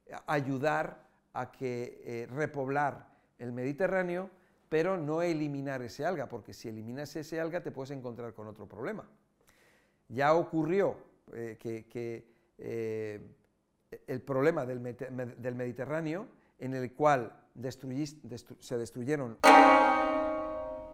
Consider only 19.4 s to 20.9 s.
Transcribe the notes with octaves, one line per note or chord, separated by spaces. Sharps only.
C4 C#4 D#4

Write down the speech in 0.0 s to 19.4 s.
ayudar a que eh, repoblar el Mediterráneo, pero no eliminar ese alga, porque si eliminas ese alga te puedes encontrar con otro problema. Ya ocurrió eh, que, eh, el problema del, Mediterráneo, en el cual se destruyeron